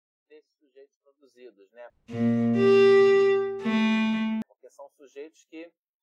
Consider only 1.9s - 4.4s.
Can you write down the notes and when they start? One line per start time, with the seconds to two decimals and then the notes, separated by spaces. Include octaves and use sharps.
2.10 A#2
2.57 G4
3.62 A3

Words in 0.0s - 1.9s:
desses sujeitos produzidos, né?